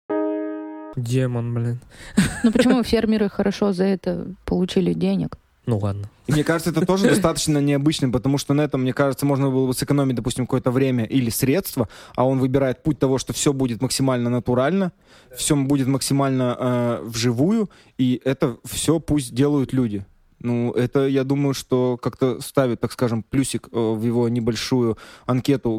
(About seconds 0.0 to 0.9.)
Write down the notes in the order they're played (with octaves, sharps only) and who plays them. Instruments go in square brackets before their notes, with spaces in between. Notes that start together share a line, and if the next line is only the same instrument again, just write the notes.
[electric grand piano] D#4 G#4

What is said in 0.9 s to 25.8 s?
Демон, блин. Ну почему фермеры хорошо за это получили денег? Ну ладно. И мне кажется, это тоже достаточно необычным, потому что на этом, мне кажется, можно было бы сэкономить, допустим, какое-то время или средства, а он выбирает путь того, что все будет максимально натурально, все будет максимально э, вживую, и это все пусть делают люди. Ну, это, я думаю, что как-то ставит, так скажем, плюсик э, в его небольшую анкету,